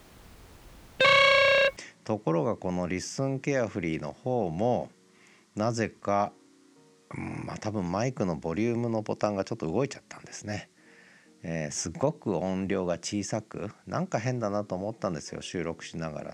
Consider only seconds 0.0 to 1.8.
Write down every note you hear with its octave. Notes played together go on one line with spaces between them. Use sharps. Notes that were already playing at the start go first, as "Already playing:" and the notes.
C5 C#5